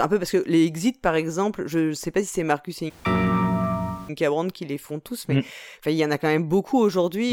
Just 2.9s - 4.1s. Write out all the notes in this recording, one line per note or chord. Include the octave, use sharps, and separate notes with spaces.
A#1 F#2 E5 A#5 D6